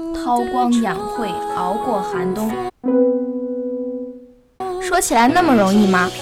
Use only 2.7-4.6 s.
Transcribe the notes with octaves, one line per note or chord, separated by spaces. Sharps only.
B3 C4 B4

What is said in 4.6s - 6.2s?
说起来那么容易吗？